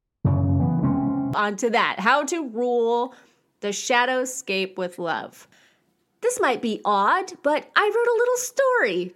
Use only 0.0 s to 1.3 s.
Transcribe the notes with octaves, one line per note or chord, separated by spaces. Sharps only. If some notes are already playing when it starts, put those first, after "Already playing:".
F#2 C#3
E3 B3
C3 G#3 C4 C#4